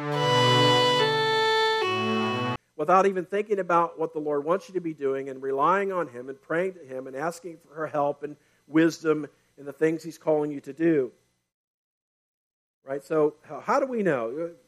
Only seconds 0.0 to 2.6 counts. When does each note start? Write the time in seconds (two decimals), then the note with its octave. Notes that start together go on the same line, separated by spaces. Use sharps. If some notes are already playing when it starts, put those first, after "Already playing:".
Already playing: D3
0.17 B2 B4
0.99 A4
1.82 A2 F#4
2.23 B2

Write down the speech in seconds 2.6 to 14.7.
without even thinking about what the Lord wants you to be doing and relying on Him and praying to Him and asking for her help and wisdom in the things He's calling you to do. Right? So, how do we know?